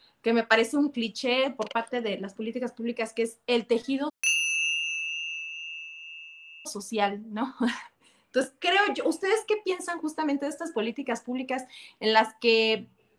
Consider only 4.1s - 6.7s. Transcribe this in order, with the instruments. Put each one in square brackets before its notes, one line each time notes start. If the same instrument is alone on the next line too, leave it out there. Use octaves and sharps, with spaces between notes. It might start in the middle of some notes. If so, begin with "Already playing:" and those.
[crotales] E7 F7